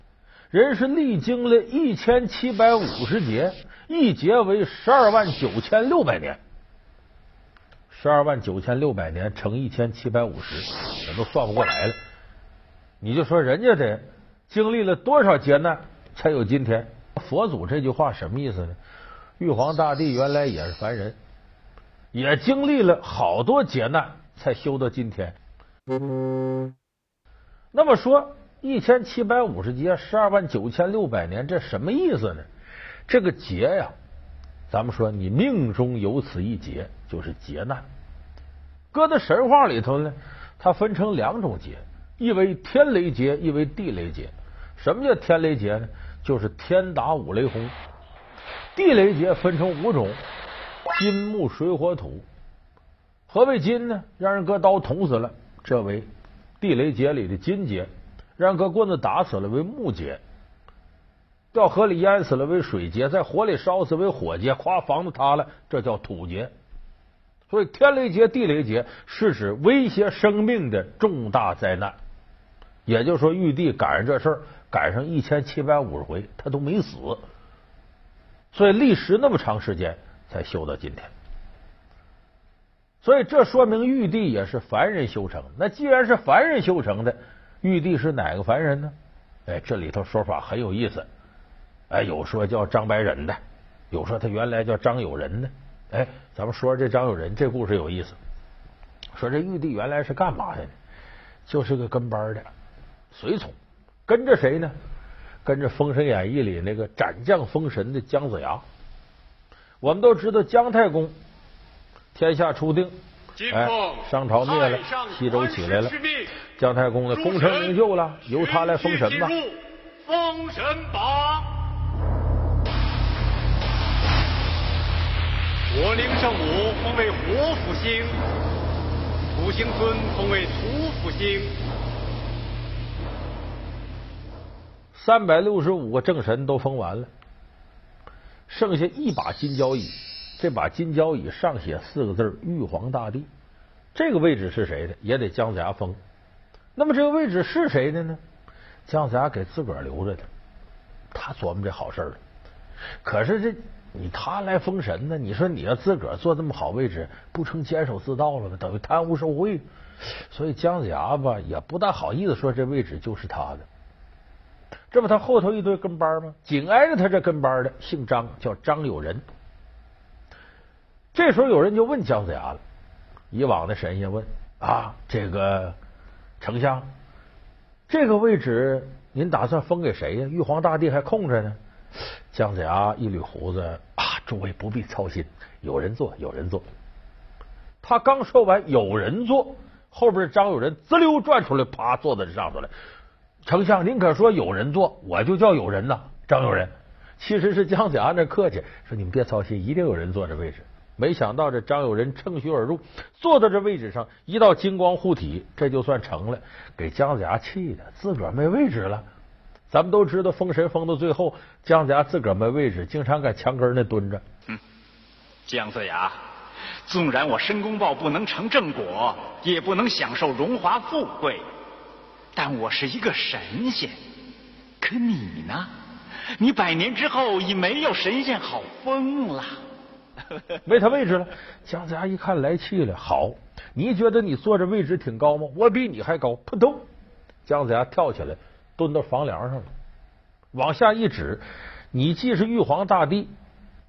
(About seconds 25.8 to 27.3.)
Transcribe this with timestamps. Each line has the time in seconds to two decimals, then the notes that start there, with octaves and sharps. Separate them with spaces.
25.89 C3
25.99 C#3
26.09 C3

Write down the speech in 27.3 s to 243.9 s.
那么说一千七百五十劫，十二万九千六百年，这什么意思呢？这个劫呀，咱们说你命中有此一劫，就是劫难。搁在神话里头呢，它分成两种劫，一为天雷劫，一为地雷劫。什么叫天雷劫呢？就是天打五雷轰。地雷劫分成五种：金木水火土。何谓金呢？让人搁刀捅死了，这为地雷劫里的金劫；让人搁棍子打死了，为木劫；掉河里淹死了，为水劫；在火里烧死为火劫；夸房子塌了，这叫土劫。所以天雷劫、地雷劫是指威胁生命的重大灾难。也就是说，玉帝赶上这事儿，赶上一千七百五十回，他都没死。所以历时那么长时间才修到今天，所以这说明玉帝也是凡人修成。那既然是凡人修成的，玉帝是哪个凡人呢？哎，这里头说法很有意思。哎，有说叫张白忍的，有说他原来叫张友仁的。哎，咱们说这张友仁这故事有意思。说这玉帝原来是干嘛的呢？就是个跟班的随从，跟着谁呢？跟着封神演义里那个斩将封神的姜子牙。我们都知道姜太公天下初定哎商朝灭了西周起来了。姜太公的功成名就了由他来封神吧封神榜。我灵圣母封为火府星土星尊封为土府星。三百六十五个正神都封完了，剩下一把金交椅。这把金交椅上写四个字“玉皇大帝”，这个位置是谁的？也得姜子牙封。那么这个位置是谁的呢？姜子牙给自个儿留着的。他琢磨这好事了。可是这你他来封神呢？你说你要自个儿坐这么好位置，不成监守自盗了吗？等于贪污受贿。所以姜子牙吧也不大好意思说这位置就是他的。这不他后头一堆跟班吗？紧挨着他这跟班的姓张，叫张有仁。这时候有人就问姜子牙了，以往的神仙问啊，这个丞相，这个位置您打算封给谁呀？玉皇大帝还空着呢。姜子牙一捋胡子啊，诸位不必操心，有人做，有人做。他刚说完有人做，后边张有仁滋溜转出来，啪坐在这上头来。丞相，您可说有人做，我就叫有人呐。张有人其实是姜子牙那客气，说你们别操心，一定有人坐这位置。没想到这张有人乘虚而入，坐到这位置上，一道金光护体，这就算成了。给姜子牙气的，自个儿没位置了。咱们都知道，封神封到最后，姜子牙自个儿没位置，经常在墙根那蹲着。嗯，姜子牙，纵然我申公豹不能成正果，也不能享受荣华富贵，但我是一个神仙。可你呢？你百年之后已没有神仙好封了。没他位置了。姜子牙一看来气了，好，你觉得你坐这位置挺高吗？我比你还高。扑通，姜子牙跳起来，蹲到房梁上了，往下一指，你既是玉皇大帝，